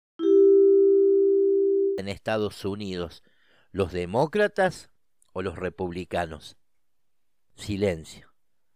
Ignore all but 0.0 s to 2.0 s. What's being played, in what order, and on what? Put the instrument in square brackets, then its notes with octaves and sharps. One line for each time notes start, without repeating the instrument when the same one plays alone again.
[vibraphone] E4 G4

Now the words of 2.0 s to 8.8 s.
en Estados Unidos? ¿Los demócratas o los republicanos? Silencio.